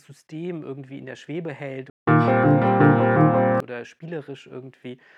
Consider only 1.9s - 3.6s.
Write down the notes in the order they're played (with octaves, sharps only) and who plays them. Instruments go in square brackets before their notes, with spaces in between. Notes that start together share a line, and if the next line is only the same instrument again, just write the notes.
[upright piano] A#2 [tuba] D#3
[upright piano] G3 C4
[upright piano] A#2 [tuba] D3
[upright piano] G3 C4
[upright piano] A#2 [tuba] D3
[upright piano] G3 C4
[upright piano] A#2 [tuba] D#3
[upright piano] G3 C4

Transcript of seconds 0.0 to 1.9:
System irgendwie in der Schwebe hält